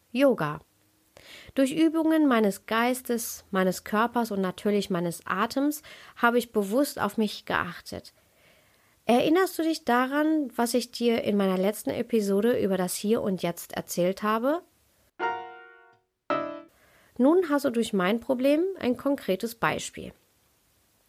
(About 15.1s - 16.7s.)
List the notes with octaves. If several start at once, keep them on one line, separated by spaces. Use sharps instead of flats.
F4 F#4 A#4 F5 A#5
D4 E4 D#5 E6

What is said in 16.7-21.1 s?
Nun hast du durch mein Problem ein konkretes Beispiel.